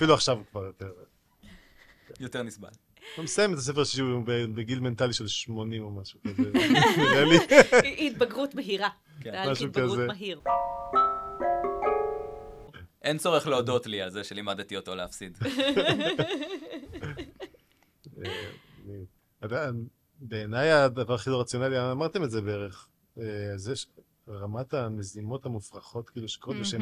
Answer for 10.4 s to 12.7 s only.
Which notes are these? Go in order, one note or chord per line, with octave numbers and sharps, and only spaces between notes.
C#5 E5 F5 A#5 B5 D6
G4 E5 G5 E6
F4 C#5 D5 F5
G4
G#4 A4 C#5 D5 F#5 G#5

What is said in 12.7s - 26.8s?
אין צורך להודות לי על זה שלימדתי אותו להפסיד. אה, בעיניי הדבר הכי לא רציונלי, אמרתם את זה בערך, אה, זה שרמת המזימות המופרכות, כאילו שקורות ושהן.